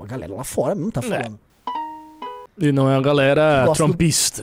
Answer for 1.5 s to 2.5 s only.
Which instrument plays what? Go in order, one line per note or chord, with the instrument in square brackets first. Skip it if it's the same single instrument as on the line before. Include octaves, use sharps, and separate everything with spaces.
[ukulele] B5
D#4 A#5
G#4 B4 B5